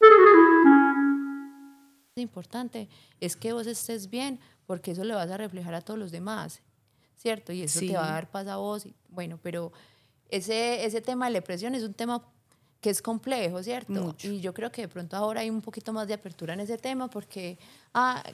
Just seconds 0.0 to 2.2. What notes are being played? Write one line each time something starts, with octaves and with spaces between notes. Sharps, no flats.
A4
G#4
F#4
G#4
E4
C#4